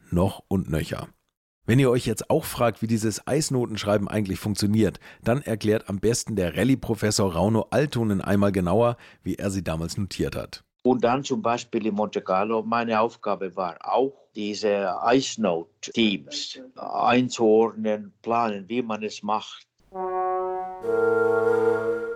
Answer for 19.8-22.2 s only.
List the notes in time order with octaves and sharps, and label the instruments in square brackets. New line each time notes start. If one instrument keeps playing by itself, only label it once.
[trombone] F#3
[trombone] A2 [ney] A#4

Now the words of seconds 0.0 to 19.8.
Noch und nöcher. Wenn ihr euch jetzt auch fragt, wie dieses Eisnotenschreiben eigentlich funktioniert, dann erklärt am besten der Rallye-Professor Rauno Altonen einmal genauer, wie er sie damals notiert hat. Und dann zum Beispiel in Monte Carlo, meine Aufgabe war auch, diese Ice Note Teams einzuordnen, planen, wie man es macht.